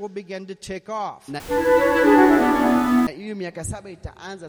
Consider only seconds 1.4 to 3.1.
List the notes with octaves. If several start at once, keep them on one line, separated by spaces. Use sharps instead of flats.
D4 B4
E4
D4 B4
E4
D4 C#5
E4 B4
D4 G#4
F#4
E4
B3 D4
C#4
B3 E4
B3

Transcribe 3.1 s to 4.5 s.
hiyo miaka saba itaanza